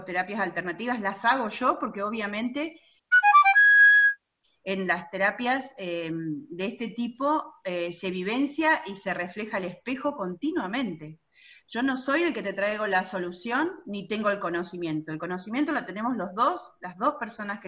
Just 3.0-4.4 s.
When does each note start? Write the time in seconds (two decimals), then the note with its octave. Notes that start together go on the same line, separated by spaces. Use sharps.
3.12 F#6
3.22 G#5
3.33 D6
3.44 G5
3.54 G#6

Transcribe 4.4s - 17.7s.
en las terapias eh, de este tipo eh, se vivencia y se refleja el espejo continuamente. Yo no soy el que te traigo la solución ni tengo el conocimiento. El conocimiento lo tenemos los dos, las dos personas que